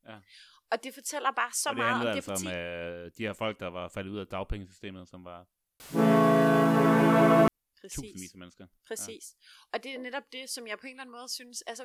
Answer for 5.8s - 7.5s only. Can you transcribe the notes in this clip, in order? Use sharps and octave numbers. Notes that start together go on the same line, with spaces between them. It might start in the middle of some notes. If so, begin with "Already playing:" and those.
C#3 E3 A3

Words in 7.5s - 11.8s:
Præcis. tusindvis af mennesker. Præcis. Ja. Og det er netop det, som jeg på en eller anden måde synes er så